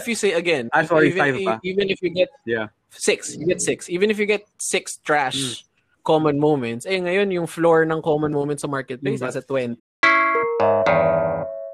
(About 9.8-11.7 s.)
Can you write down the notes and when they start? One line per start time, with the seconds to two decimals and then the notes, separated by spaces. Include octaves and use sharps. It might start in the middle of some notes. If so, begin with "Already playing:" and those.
10.03 C#4 E4 C#6 C7
10.35 A#4
10.60 G#2 C#5 E5
10.86 E2 G2 D#3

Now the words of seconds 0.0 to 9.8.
if you say again, Ah, sorry, even, five pa. even if you get yeah. six, you get six. Even if you get six trash Mm. common moments, eh ngayon yung floor ng common moments sa marketplace Yung nasa 20.